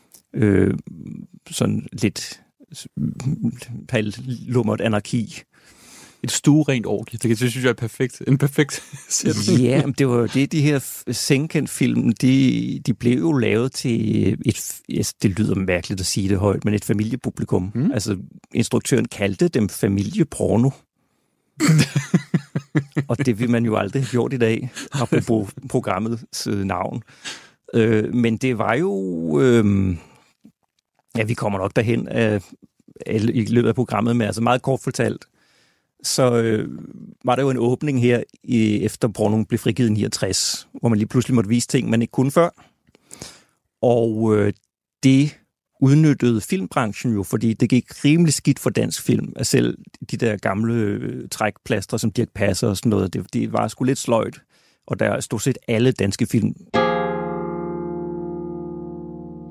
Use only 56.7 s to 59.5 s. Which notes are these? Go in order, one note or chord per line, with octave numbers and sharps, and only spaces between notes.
D#2 F3 G4 G#4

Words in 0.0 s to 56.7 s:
Øh, sådan lidt lummert anarki. Et stuerent orgie. Det, det synes jeg er perfekt. En perfekt sætning. Ja, men det var det, de her Senkendt-film, de, de blev jo lavet til et, yes, det lyder mærkeligt at sige det højt, men et familiepublikum. Mm. Altså, instruktøren kaldte dem familieporno. og det vil man jo aldrig have gjort i dag, apropos programmets navn. Øh, men det var jo... Øh, ja, vi kommer nok derhen øh, i løbet af programmet, men altså meget kort fortalt, så øh, var der jo en åbning her, i, efter Brunung blev frigivet i 69, hvor man lige pludselig måtte vise ting, man ikke kunne før. Og øh, det udnyttede filmbranchen jo, fordi det gik rimelig skidt for dansk film. At selv de der gamle øh, trækplaster, som Dirk Passer og sådan noget, det, det var sgu lidt sløjt. Og der stort set alle danske film